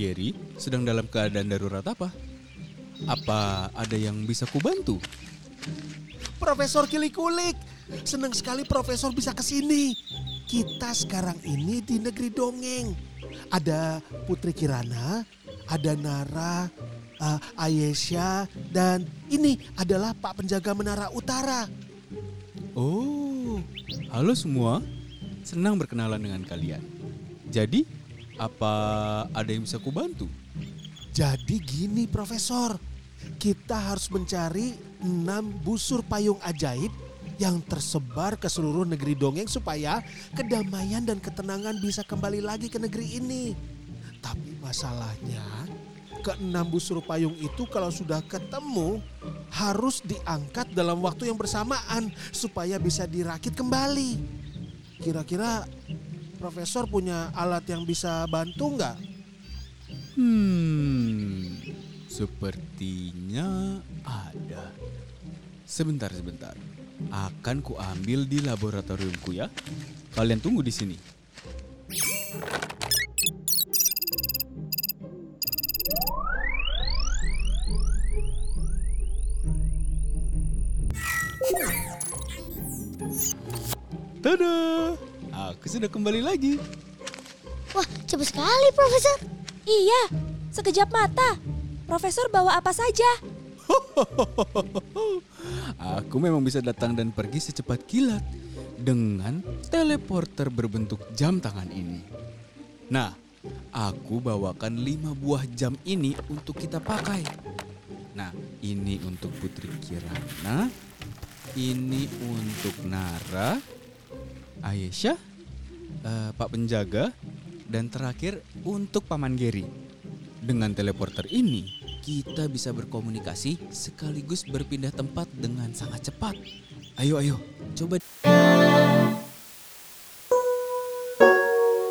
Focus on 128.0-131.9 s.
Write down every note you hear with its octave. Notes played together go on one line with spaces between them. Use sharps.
C3 F3 A3 D4
B4
F#4 A#4 C#5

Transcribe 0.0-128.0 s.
Geri sedang dalam keadaan darurat apa? Apa ada yang bisa kubantu? Profesor Kilikulik, senang sekali Profesor bisa ke sini. Kita sekarang ini di negeri dongeng. Ada Putri Kirana, ada Nara, uh, Ayesha, dan ini adalah Pak Penjaga Menara Utara. Oh, halo semua. Senang berkenalan dengan kalian. Jadi, apa ada yang bisa kubantu? Jadi gini Profesor, kita harus mencari enam busur payung ajaib yang tersebar ke seluruh negeri dongeng supaya kedamaian dan ketenangan bisa kembali lagi ke negeri ini. Tapi masalahnya, keenam busur payung itu kalau sudah ketemu harus diangkat dalam waktu yang bersamaan supaya bisa dirakit kembali. Kira-kira Profesor punya alat yang bisa bantu nggak? Hmm, sepertinya ada. Sebentar, sebentar. Akan kuambil di laboratoriumku ya. Kalian tunggu di sini. Tada! Aku sudah kembali lagi. Wah, cepat sekali Profesor. Iya, sekejap mata. Profesor bawa apa saja? Aku memang bisa datang dan pergi secepat kilat dengan teleporter berbentuk jam tangan ini. Nah, aku bawakan lima buah jam ini untuk kita pakai. Nah, ini untuk Putri Kirana, ini untuk Nara, Aisyah, eh, Pak Penjaga, dan terakhir untuk Paman Geri. Dengan teleporter ini, kita bisa berkomunikasi sekaligus berpindah tempat dengan sangat cepat. Ayo, ayo, coba